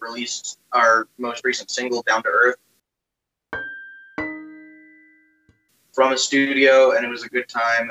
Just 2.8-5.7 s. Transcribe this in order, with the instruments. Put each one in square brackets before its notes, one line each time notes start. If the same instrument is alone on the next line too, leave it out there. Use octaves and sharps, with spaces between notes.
[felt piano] G6
[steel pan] D#4 [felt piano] B6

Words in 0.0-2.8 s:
released our most recent single, Down to Earth,